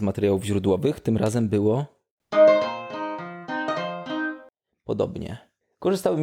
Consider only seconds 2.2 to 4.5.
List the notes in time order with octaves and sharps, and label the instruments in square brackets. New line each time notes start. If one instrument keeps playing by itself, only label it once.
[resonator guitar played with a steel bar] G#3 D#4 D#5
C5
A#2 C5
G#3 D#4
F3
C4 D#4
D#5
F3 C5
C4 D#4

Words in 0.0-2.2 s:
materiałów źródłowych, tym razem było